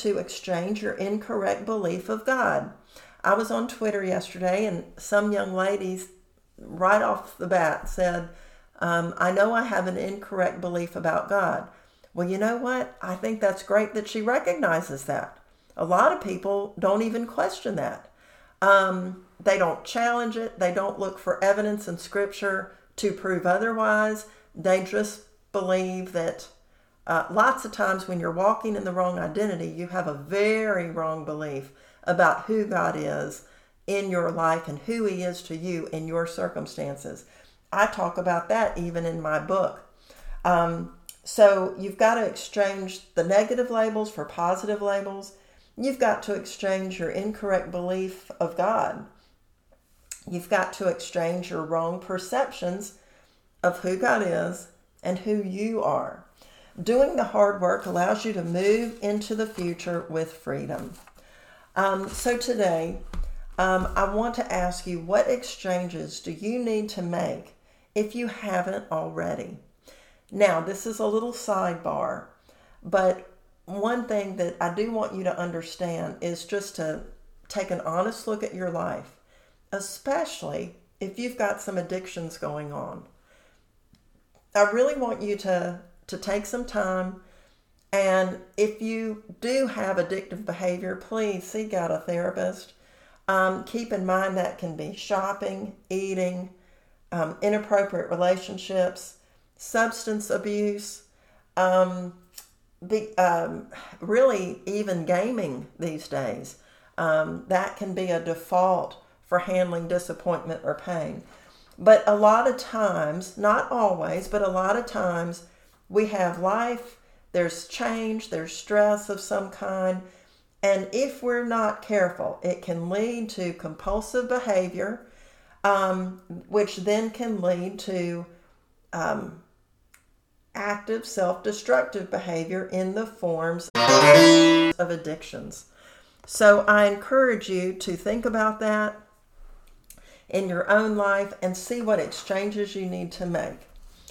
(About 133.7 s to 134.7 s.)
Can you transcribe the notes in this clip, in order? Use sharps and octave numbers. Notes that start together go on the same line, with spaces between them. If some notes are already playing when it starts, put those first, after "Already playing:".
A#2 A#3
C3 C4
D3 D4
E3 E4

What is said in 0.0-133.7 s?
to exchange your incorrect belief of God. I was on Twitter yesterday, and some young ladies, right off the bat, said, um, I know I have an incorrect belief about God. Well, you know what? I think that's great that she recognizes that. A lot of people don't even question that. Um, they don't challenge it. They don't look for evidence in Scripture to prove otherwise. They just believe that uh, lots of times when you're walking in the wrong identity, you have a very wrong belief about who God is in your life and who He is to you in your circumstances. I talk about that even in my book. Um, so you've got to exchange the negative labels for positive labels. You've got to exchange your incorrect belief of God You've got to exchange your wrong perceptions of who God is and who you are. Doing the hard work allows you to move into the future with freedom. Um, so today, um, I want to ask you what exchanges do you need to make if you haven't already? Now, this is a little sidebar, but one thing that I do want you to understand is just to take an honest look at your life especially if you've got some addictions going on. I really want you to, to take some time and if you do have addictive behavior, please seek out a therapist. Um, keep in mind that can be shopping, eating, um, inappropriate relationships, substance abuse, um, be, um, really even gaming these days. Um, that can be a default for handling disappointment or pain. But a lot of times, not always, but a lot of times, we have life there's change, there's stress of some kind. And if we're not careful, it can lead to compulsive behavior, um, which then can lead to um, active self destructive behavior in the forms